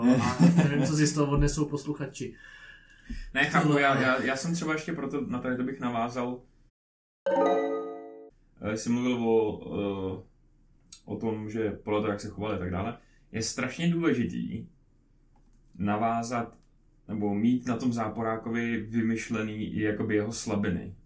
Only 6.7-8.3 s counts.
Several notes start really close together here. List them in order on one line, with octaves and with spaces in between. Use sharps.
C#5 E4 C#4 A4 F5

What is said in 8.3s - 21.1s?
eh, jsi mluvil o, eh, o tom, že podle toho, jak se chovali a tak dále. je strašně důležitý navázat nebo mít na tom záporákovi vymyšlený i jakoby jeho slabiny.